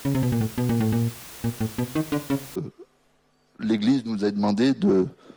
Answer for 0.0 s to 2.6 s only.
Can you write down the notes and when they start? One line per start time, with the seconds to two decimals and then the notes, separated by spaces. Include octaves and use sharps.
0.05 C#3
0.15 C3
0.23 B2
0.32 A#2
0.41 A2
0.58 B2
0.69 A#2
0.80 A2
0.92 A#2
1.44 A#2
1.61 A2
1.78 B2
1.95 D#3
2.12 D3
2.30 C#3